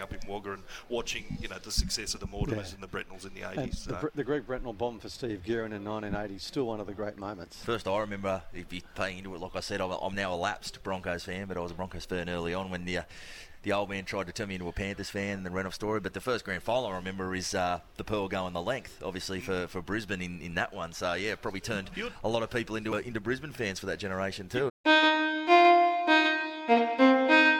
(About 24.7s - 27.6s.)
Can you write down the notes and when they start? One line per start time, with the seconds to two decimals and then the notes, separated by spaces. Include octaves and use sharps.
24.86 D#4
25.48 F4
26.08 D#4
26.68 A#3
26.99 C4
27.29 D#4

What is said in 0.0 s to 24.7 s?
up in Wagga and watching, you know, the success of the Mortimers Yeah. and the Brentnells in the 80s. the, so- Gre- the Greg Brentnall bomb for Steve Gearin in 1980 is still one of the great moments. First, I remember if you're paying into it, like I said, I'm, I'm now a lapsed Broncos fan, but I was a Broncos fan early on when the uh, the old man tried to turn me into a Panthers fan and then ran off story. But the first grand final I remember is uh, the Pearl going the length, obviously for, for Brisbane in, in that one. So yeah, probably turned a lot of people into into Brisbane fans for that generation too.